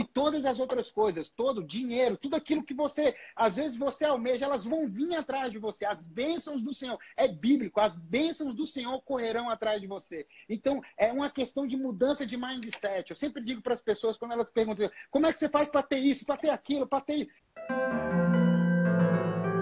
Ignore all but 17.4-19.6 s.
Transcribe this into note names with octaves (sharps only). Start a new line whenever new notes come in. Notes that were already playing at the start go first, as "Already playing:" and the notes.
E5
C4
D#2
F3
B4
G6
A2
E3
F#4
G4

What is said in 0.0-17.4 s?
todas as outras coisas, todo dinheiro, tudo aquilo que você, às vezes você almeja, elas vão vir atrás de você. As bênçãos do Senhor, é bíblico, as bênçãos do Senhor correrão atrás de você. Então, é uma questão de mudança de mindset. Eu sempre digo para as pessoas quando elas perguntam: "Como é que você faz para ter isso, para ter aquilo, para ter